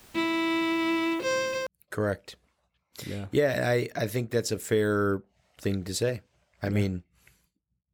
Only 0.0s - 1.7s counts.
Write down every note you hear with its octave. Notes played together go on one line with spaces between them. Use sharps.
E4
C5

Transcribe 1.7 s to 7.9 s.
Correct. Yeah. Yeah, I, I think that's a fair thing to say. I mean,